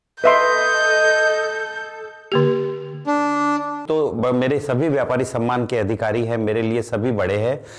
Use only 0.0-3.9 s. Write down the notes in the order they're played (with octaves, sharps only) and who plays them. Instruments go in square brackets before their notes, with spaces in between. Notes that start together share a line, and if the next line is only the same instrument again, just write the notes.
[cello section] A4 [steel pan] B4 E5 C6 [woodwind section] D#5 [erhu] G6
[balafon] D3 A#3 G4
[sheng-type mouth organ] D4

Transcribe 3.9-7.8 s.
तो मेरे सभी व्यापारी सम्मान के अधिकारी हैं, मेरे लिए सभी बड़े हैं,